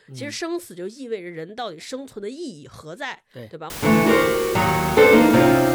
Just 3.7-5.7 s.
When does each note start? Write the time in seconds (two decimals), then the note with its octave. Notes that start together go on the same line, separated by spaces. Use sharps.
3.82 D3 E3 F#3 A3
4.06 F#4 G4 A#4 C5
4.55 D#2 D#3 F#3
4.96 C4 D4 A4 B4 C5
5.13 E3 A#3 D#4
5.33 C3 C4 C#4 D#4 F4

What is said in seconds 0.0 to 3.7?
其实生死就意味着人到底生存的意义何在，对对吧？